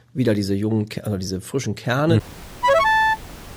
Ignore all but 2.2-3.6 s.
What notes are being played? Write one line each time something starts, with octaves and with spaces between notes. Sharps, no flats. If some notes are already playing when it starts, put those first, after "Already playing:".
B5
C#5
E5
C#6
A5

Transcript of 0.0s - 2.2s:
wieder diese jungen, also diese frischen Kerne, mhm.